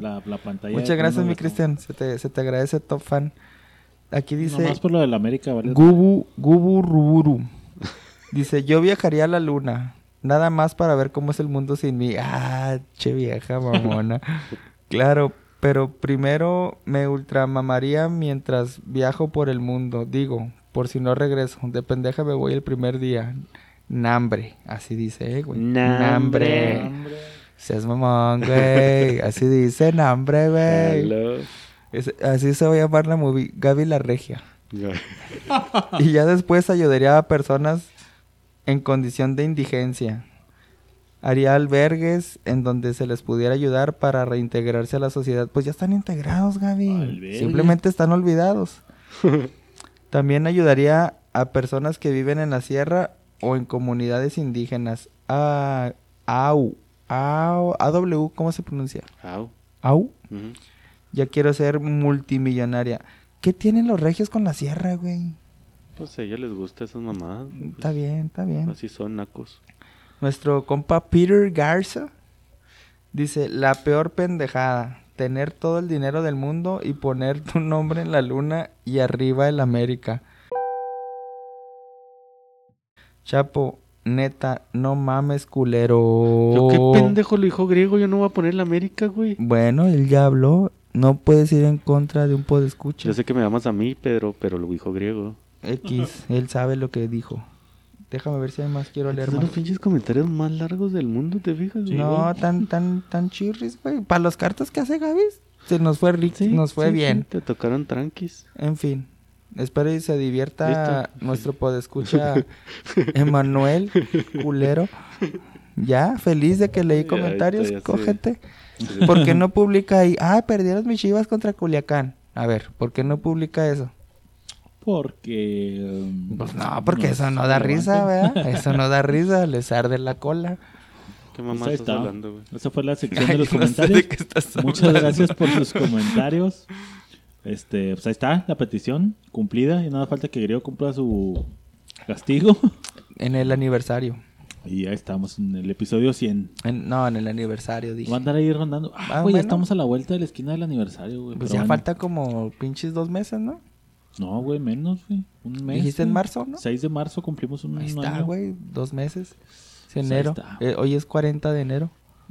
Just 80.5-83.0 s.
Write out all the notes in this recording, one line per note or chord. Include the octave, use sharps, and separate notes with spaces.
B4 G5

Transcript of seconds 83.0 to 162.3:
Chapo, neta, no mames, culero. Yo qué pendejo lo dijo griego, yo no voy a poner la América, güey. Bueno, él ya habló, no puedes ir en contra de un podescucha. Yo sé que me llamas a mí, Pedro, pero lo dijo griego. X, él sabe lo que dijo. Déjame ver si hay más, quiero leer Son más. los pinches comentarios más largos del mundo, ¿te fijas? güey? No, tan, tan, tan chirris, güey. Para los cartas que hace Gaby, se nos fue rico, Sí, nos fue sí, bien. sí, te tocaron tranquis. En fin. Espero y se divierta Listo. nuestro podescucha Emanuel Culero. Ya, feliz de que leí Ya, comentarios, ya cógete. ¿Por qué no publica ahí? Ah, perdieron mis chivas contra Culiacán. A ver, ¿por qué no publica eso? Porque. Pues no, porque eso no da risa, ¿verdad? Eso no da risa, les arde la cola. ¿Qué Pues mamá ahí estás está. hablando, güey? Esa fue la sección Ay, de los no sé de comentarios. qué estás Muchas gracias por sus comentarios. Este, pues ahí está la petición cumplida. Y nada falta que Griego cumpla su castigo. En el aniversario. Y ya estamos en el episodio 100. En- no, en el aniversario, dije. Va a andar ahí rondando. Ah, Ah, güey, ya bueno. estamos a la vuelta de la esquina del aniversario, güey. Pues ya bueno. falta como pinches dos meses, ¿no? No, güey, menos, güey. Un mes. Dijiste en marzo, ¿no? 6 de marzo cumplimos un Ahí está, año. güey, dos meses. Es Pues ahí enero. está. Eh, hoy es 40 de enero.